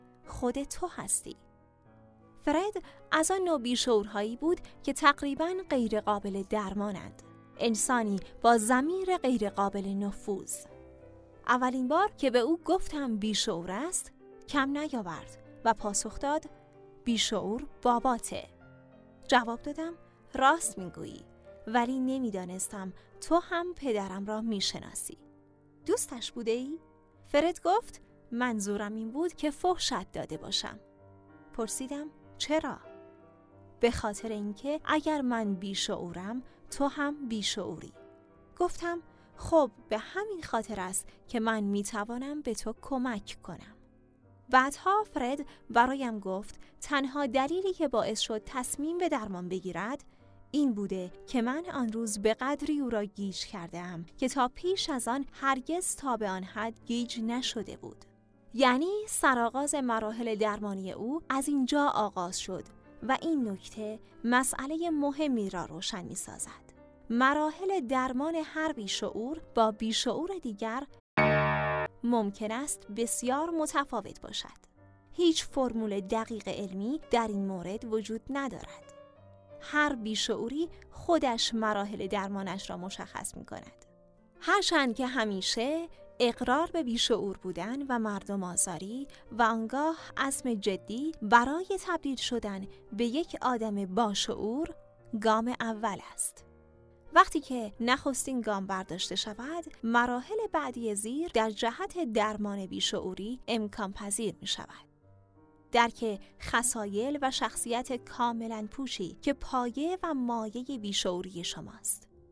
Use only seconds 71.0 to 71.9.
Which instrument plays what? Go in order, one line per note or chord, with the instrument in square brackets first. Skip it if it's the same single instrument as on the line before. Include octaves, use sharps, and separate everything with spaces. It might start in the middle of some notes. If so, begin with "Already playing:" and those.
[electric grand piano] D2 D#5 C#7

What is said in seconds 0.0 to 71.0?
خود تو هستی. فرد از آن نوع بیشعورهایی بود که تقریبا غیر قابل درمانند. انسانی با زمیر غیرقابل نفوذ اولین بار که به او گفتم بیشعور است کم نیاورد و پاسخ داد بیشعور باباته جواب دادم راست می‌گویی ولی نمی‌دانستم تو هم پدرم را می‌شناسی دوستش بوده ای؟ فرد گفت منظورم این بود که فحشت داده باشم پرسیدم چرا؟ به خاطر اینکه اگر من بیشعورم تو هم بیشعوری گفتم خب به همین خاطر است که من می‌توانم به تو کمک کنم. بعدها فرد برایم گفت تنها دلیلی که باعث شد تصمیم به درمان بگیرد این بوده که من آن روز به قدری او را گیج کرده ام که تا پیش از آن هرگز تا به آن حد گیج نشده بود. یعنی سرآغاز مراحل درمانی او از اینجا آغاز شد و این نکته مسئله مهمی را روشن می سازد. مراحل درمان هر بیشعور با بیشعور دیگر